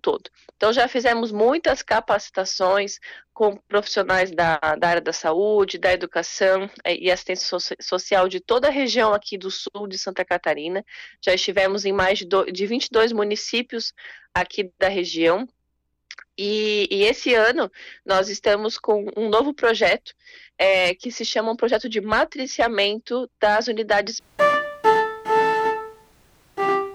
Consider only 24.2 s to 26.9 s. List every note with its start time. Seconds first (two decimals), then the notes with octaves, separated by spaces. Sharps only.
24.40 D5
24.85 A4
25.28 A4
26.59 G4